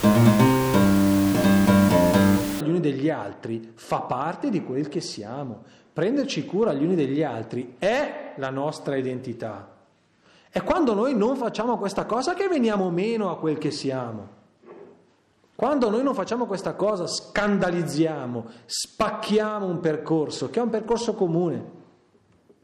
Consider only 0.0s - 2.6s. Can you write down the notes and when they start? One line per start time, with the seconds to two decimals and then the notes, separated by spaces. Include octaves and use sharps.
0.03 G#2
0.15 A#2
0.25 G#2
0.39 C3
0.74 G2
1.35 F2
1.44 G2
1.67 G2
1.90 F2
2.14 G2